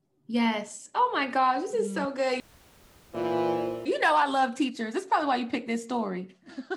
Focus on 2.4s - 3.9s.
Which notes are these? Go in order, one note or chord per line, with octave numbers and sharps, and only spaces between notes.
A#2 E3 F4 C5 D5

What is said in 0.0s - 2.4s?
Yes. Oh my gosh, this is so good.